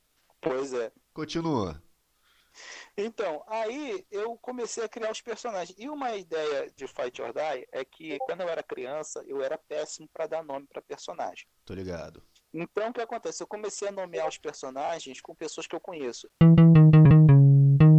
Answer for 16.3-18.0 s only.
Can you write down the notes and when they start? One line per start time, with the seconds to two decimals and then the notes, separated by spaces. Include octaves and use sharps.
16.41 E3
16.58 E3
16.75 D#3
16.93 D#3
17.05 C#3
17.11 D#3
17.29 C#3
17.80 D#3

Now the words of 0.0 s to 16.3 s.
Pois é. Continua. Então, aí eu comecei a criar os personagens. E uma ideia de Fight or Die é que quando eu era criança, eu era péssimo para dar nome para personagem. Tô ligado. Então, o que acontece? Eu comecei a nomear os personagens com pessoas que eu conheço.